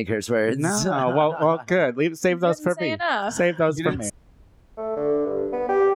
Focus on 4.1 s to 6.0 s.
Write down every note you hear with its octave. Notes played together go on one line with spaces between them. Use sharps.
A3
D3
G2
B3
G4